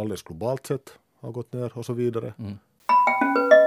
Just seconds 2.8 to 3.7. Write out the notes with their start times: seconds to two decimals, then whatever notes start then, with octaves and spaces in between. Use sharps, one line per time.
2.89 B5
3.07 G5
3.21 C#4
3.36 B4
3.51 D#5